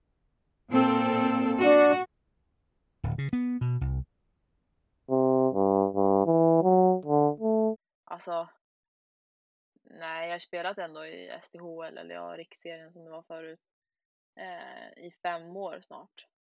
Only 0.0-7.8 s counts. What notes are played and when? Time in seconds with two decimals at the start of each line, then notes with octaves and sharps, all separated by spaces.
0.72 A#2 C4 A4
1.61 D4 F#4
3.04 D1
3.18 C#3
3.33 B3
3.61 B2
3.81 C2
5.10 C3
5.54 G2
5.95 G2
6.25 E3
6.62 F#3
7.05 D3
7.40 A3